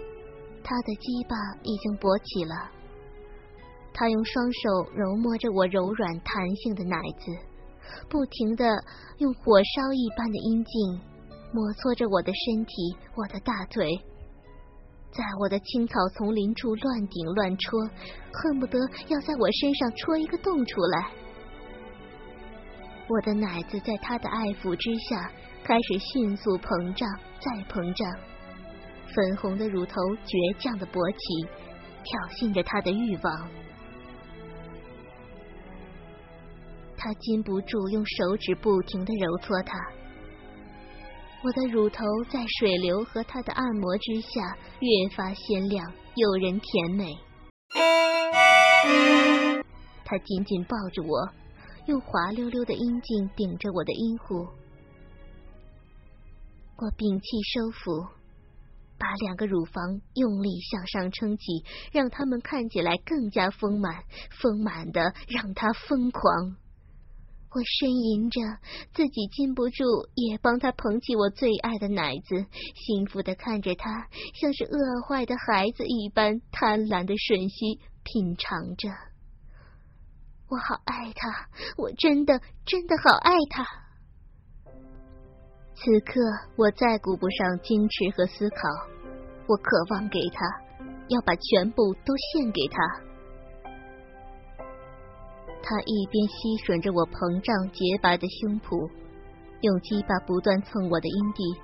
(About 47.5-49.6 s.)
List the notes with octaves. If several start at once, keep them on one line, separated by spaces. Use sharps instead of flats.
E4 F6
E5 F#5 B5 D6
C4 D4 D#5